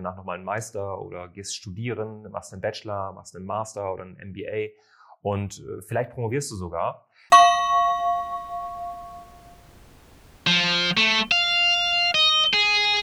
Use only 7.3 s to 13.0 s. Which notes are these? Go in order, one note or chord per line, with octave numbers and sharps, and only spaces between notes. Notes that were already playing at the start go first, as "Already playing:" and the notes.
F5 C#6
F3
A3
F5
D#5
G#4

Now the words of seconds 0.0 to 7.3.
danach nochmal einen Meister oder gehst studieren, machst einen Bachelor, machst einen Master oder einen MBA und äh, vielleicht promovierst du sogar.